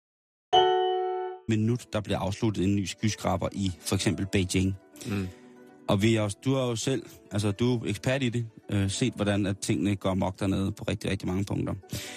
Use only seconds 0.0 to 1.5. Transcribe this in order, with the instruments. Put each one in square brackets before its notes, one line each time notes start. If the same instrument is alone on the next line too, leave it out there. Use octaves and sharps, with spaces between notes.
[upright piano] F#4 A4 F#7 G7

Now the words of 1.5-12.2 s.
minut, der bliver afsluttet en ny skyskraber i for eksempel Beijing. Mm. Og vi er også, du er jo selv, altså du er ekspert i det, øh, set hvordan at tingene går mok dernede på rigtig, rigtig mange punkter.